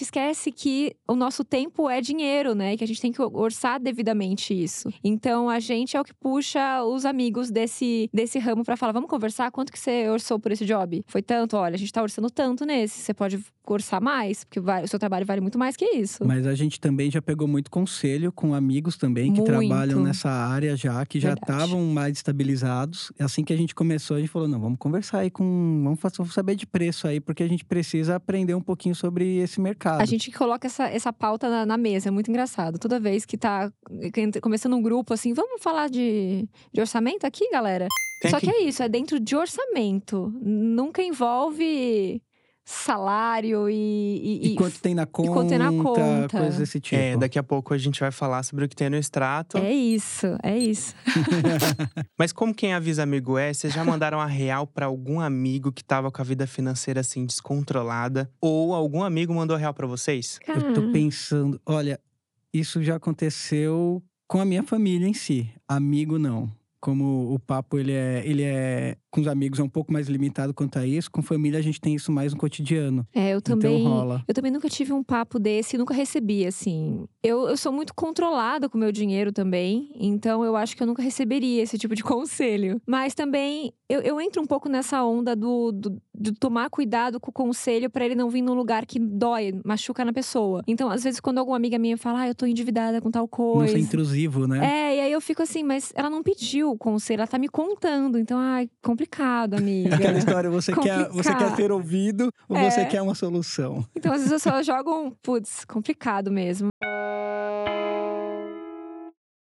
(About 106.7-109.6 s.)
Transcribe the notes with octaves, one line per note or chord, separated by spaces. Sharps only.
G#3 F#5
E4 F4 G#4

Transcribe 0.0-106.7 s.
esquece que o nosso tempo é dinheiro, né? E que a gente tem que orçar devidamente isso. Então a gente é o que puxa os amigos desse, desse ramo pra falar: vamos conversar? Quanto que você orçou por esse job? Foi tanto? Olha, a gente tá orçando tanto nesse. Você pode orçar mais, porque vai- o seu trabalho vale muito mais que isso. Mas a gente também já pegou muito conselho com amigos também que Muito. trabalham nessa área já, que já estavam mais estabilizados. Assim que a gente começou, a gente falou: não, vamos conversar aí com. Vamos fa- vamos saber de preço aí, porque a gente precisa aprender um pouquinho sobre esse mercado. A gente que coloca essa, essa pauta na, na mesa, é muito engraçado. Toda vez que tá que- começando um grupo assim, vamos falar de, de orçamento aqui, galera? Tem Só aqui- que é isso, é dentro de orçamento. Nunca envolve salário e. e- E, e- quanto tem na conta, quanto tem na conta. coisas desse tipo. É, daqui a pouco a gente vai falar sobre o que tem no extrato. É isso, é isso. Mas como quem avisa amigo é, vocês já mandaram a real pra algum amigo que tava com a vida financeira assim descontrolada? Ou algum amigo mandou a real pra vocês? Eu tô pensando, olha, isso já aconteceu com a minha família em si. Amigo não. Como o papo ele é, ele é com os amigos é um pouco mais limitado quanto a isso, com família a gente tem isso mais no cotidiano. É, eu também. Então rola. Eu também nunca tive um papo desse, nunca recebi, assim. Eu, eu sou muito controlada com o meu dinheiro também, então eu acho que eu nunca receberia esse tipo de conselho. Mas também eu, eu entro um pouco nessa onda do, do, de tomar cuidado com o conselho pra ele não vir num lugar que dói, machuca na pessoa. Então, às vezes, quando alguma amiga minha fala, ah, eu tô endividada com tal Não coisa. ser intrusivo, né? É, e aí eu fico assim, mas ela não pediu o conselho, ela tá me contando. Então, ai, complicado, amiga. Aquela história, você quer, você quer ser ouvido ou É. você quer uma solução? Então, às vezes eu só jogo um, putz, complicado mesmo.